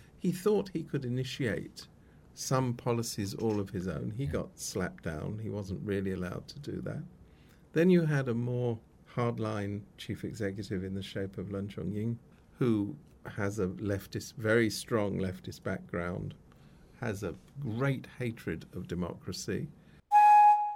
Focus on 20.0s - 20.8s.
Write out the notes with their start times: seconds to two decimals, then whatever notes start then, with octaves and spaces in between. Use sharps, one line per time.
20.12 G#5